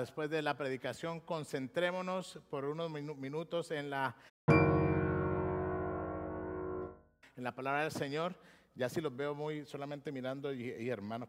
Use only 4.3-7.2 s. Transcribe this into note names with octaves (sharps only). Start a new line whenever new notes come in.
F#1 D#2 F#3 F#4 D7